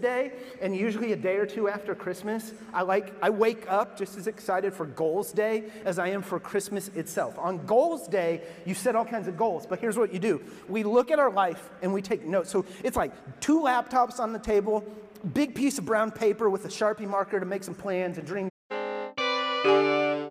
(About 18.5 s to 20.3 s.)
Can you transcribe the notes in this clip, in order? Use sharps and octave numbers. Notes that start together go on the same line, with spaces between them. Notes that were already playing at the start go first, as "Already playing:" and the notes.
G#3 C4 D4
C4 B4 D5
D3 G4 G#5